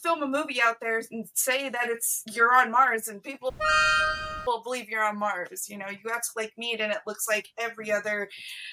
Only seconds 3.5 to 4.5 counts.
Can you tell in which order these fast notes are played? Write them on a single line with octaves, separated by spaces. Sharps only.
D#5 F6 G6 D#6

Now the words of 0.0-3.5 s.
film a movie out there and say that it's you're on Mars, and people